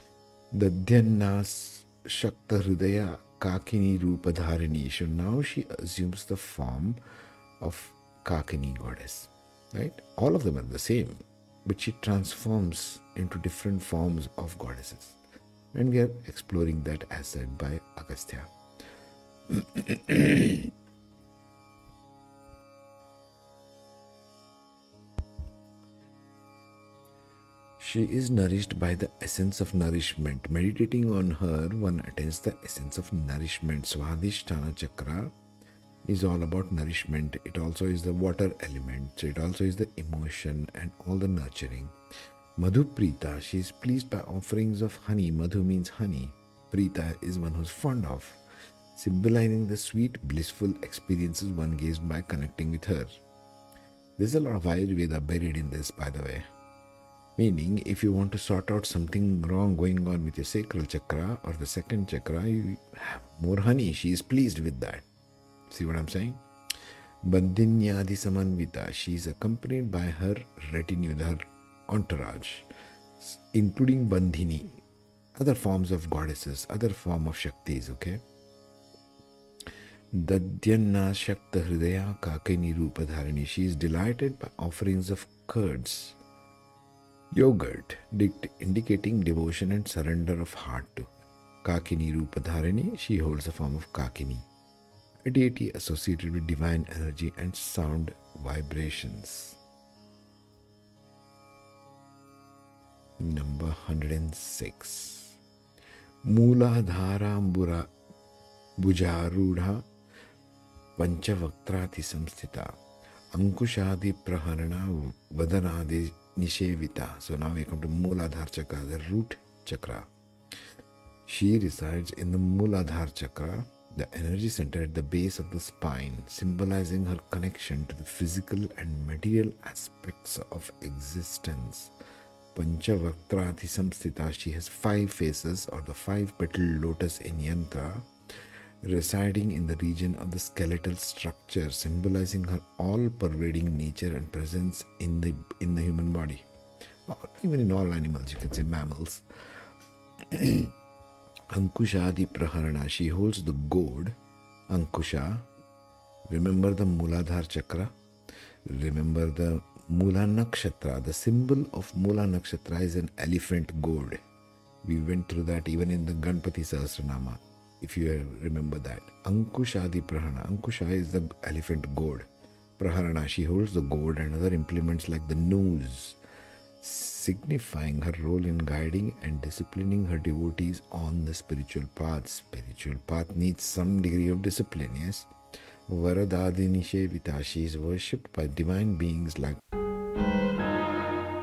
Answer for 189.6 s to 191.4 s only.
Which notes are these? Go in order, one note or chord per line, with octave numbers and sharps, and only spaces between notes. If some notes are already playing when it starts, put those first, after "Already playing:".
G3 G#4
D#3 G3 G#3 B4 C5
F#1 D#4 F4 G#6